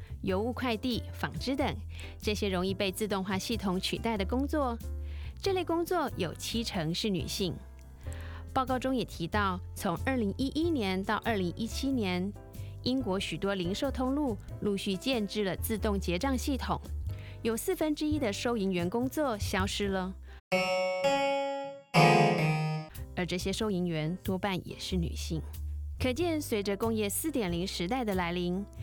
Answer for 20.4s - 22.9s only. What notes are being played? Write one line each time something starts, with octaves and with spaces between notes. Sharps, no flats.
F#3
C#4
D3 D#3 F3 G#3 A#3 B3
D#3